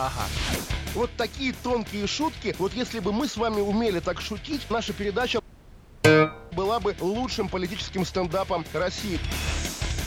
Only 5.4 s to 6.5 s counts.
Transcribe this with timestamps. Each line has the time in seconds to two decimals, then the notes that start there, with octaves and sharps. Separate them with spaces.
6.05 D#3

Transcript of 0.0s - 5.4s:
Ага. Вот такие тонкие шутки, вот если бы мы с вами умели так шутить, наша передача